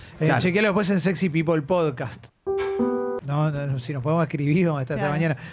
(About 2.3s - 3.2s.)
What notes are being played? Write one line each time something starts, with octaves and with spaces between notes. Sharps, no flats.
G4
B3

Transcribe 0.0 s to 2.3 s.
Eh, Claro. Chequealo después en Sexy People Podcast.